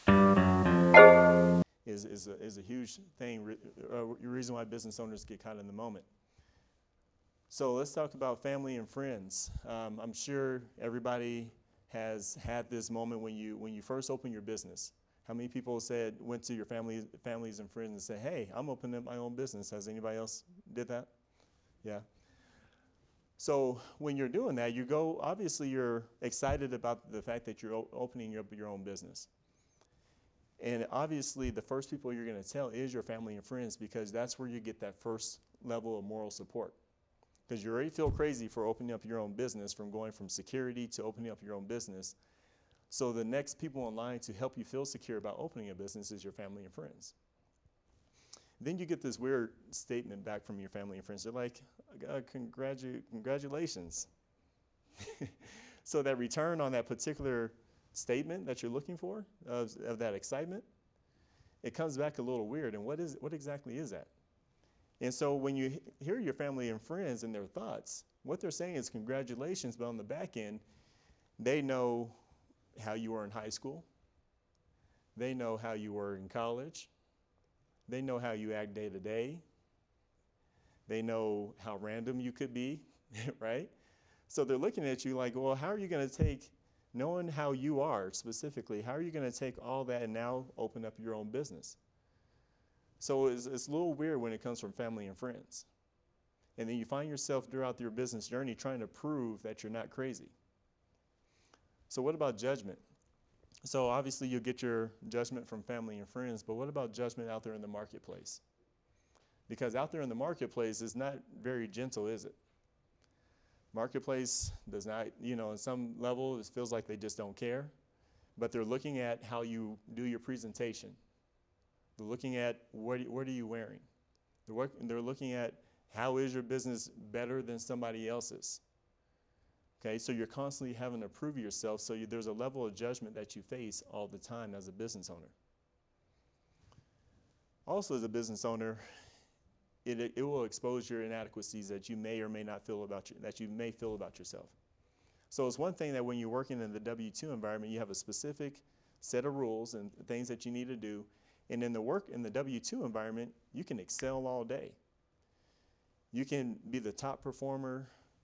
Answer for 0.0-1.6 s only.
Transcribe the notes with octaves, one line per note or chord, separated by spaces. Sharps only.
G2 G3
F#2 F#3
F2 F3
G#4 C5 D#5 F#5 A5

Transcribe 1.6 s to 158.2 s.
is, is, a, is a huge thing, re- uh, reason why business owners get caught in the moment. So let's talk about family and friends. Um, I'm sure everybody has had this moment when you, when you first open your business. How many people said, went to your family, families and friends and said, hey, I'm opening up my own business. Has anybody else did that? Yeah. So when you're doing that, you go, obviously you're excited about the fact that you're opening up your own business. And obviously the first people you're going to tell is your family and friends because that's where you get that first level of moral support. Because you already feel crazy for opening up your own business, from going from security to opening up your own business. So the next people in line to help you feel secure about opening a business is your family and friends. Then you get this weird statement back from your family and friends. They're like, uh, congratu- congratulations. so that return on that particular statement that you're looking for of, of that excitement, it comes back a little weird. And what is what exactly is that? And so when you hear your family and friends and their thoughts, what they're saying is congratulations, but on the back end, they know how you were in high school. They know how you were in college. They know how you act day to day. They know how random you could be, right? So they're looking at you like, well, how are you going to take, knowing how you are specifically, how are you going to take all that and now open up your own business? So it's, it's a little weird when it comes from family and friends. And then you find yourself throughout your business journey trying to prove that you're not crazy. So, what about judgment? So, obviously, you'll get your judgment from family and friends, but what about judgment out there in the marketplace? Because out there in the marketplace is not very gentle, is it? Marketplace does not, you know, on some level, it feels like they just don't care, but they're looking at how you do your presentation. They're looking at what, what are you wearing? They're, work, they're looking at how is your business better than somebody else's? Okay, so you're constantly having to prove yourself, so you, there's a level of judgment that you face all the time as a business owner. Also, as a business owner, it, it will expose your inadequacies that you may or may not feel about that you may feel about yourself. So it's one thing that when you're working in the W-2 environment, you have a specific set of rules and things that you need to do. And in the work in the W-2 environment, you can excel all day. You can be the top performer,